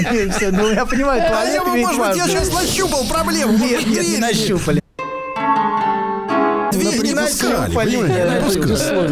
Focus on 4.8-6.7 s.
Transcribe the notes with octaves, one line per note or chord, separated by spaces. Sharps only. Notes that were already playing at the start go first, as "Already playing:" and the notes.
C5
A3 C#4
G#3
G3 A3
G#3 B3 C#4 E4 G#4